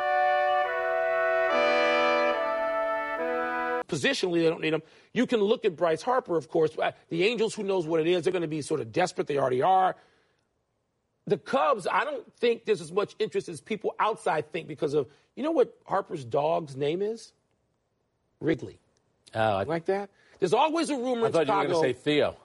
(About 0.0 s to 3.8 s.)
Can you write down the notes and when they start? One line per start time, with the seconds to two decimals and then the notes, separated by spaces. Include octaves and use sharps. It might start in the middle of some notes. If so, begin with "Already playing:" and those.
Already playing: F#4 D5 F#5
0.64 F#4 B4 E5
1.48 B3 E4 A4 D5
2.33 D4 A4 E5
3.18 B3 E4 B4